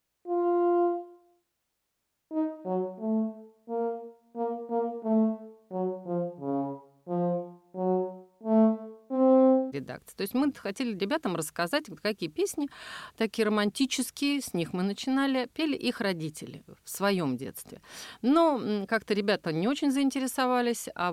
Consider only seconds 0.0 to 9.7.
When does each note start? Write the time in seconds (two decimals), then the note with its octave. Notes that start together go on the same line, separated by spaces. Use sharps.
0.27 F4
2.32 D#4
2.65 F#3
3.00 A3
3.68 A#3
4.36 A#3
4.70 A#3
5.04 A3
5.72 F#3
6.06 F3
6.40 C#3
7.08 F3
7.75 F#3
8.43 A3
9.11 C4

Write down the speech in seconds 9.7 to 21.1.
редакции. То есть мы хотели ребятам рассказать, какие песни такие романтические, с них мы начинали, пели их родители в своем детстве. Но как-то ребята не очень заинтересовались, а